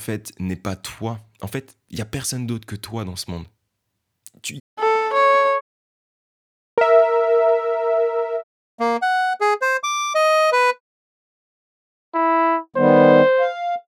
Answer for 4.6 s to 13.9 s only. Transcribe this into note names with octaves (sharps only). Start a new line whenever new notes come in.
A4
C#5
A#4 E5
A#3
F#5
G#4
C5
D6
D#5
B4
E4
D#3 G3 B3 C5
F5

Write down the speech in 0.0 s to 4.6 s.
fait, n'est pas toi. En fait, il y a personne d'autre que toi dans ce monde. Il